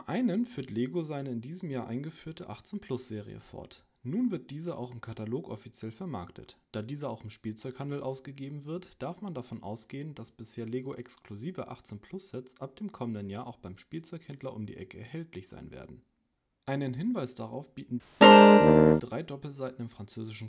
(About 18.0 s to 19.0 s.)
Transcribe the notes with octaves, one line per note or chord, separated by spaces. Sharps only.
G#3 D4 A#4 C5
D#2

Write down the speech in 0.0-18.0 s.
einen führt Lego seine in diesem Jahr eingeführte 18-Plus-Serie fort. Nun wird diese auch im Katalog offiziell vermarktet. Da diese auch im Spielzeughandel ausgegeben wird, darf man davon ausgehen, dass bisher Lego-exklusive 18-Plus-Sets ab dem kommenden Jahr auch beim Spielzeughändler um die Ecke erhältlich sein werden. Einen Hinweis darauf bieten